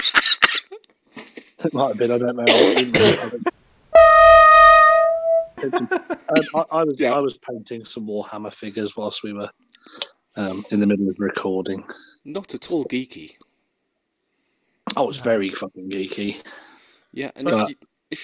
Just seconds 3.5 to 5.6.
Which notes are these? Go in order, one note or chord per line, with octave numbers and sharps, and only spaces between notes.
D#5 E5